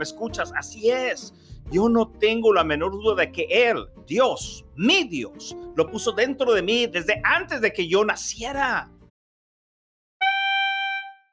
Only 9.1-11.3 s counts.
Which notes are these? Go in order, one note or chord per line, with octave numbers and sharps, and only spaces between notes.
G5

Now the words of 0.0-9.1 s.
escuchas, así es. Yo no tengo la menor duda de que Él, Dios, mi Dios, lo puso dentro de mí desde antes de que yo naciera.